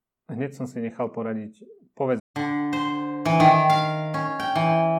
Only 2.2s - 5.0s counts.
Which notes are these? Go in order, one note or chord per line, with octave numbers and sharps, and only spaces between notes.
D3
C5
E3
D#3
F5
C#4
G5
E3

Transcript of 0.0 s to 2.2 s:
hneď som si nechal poradiť povedz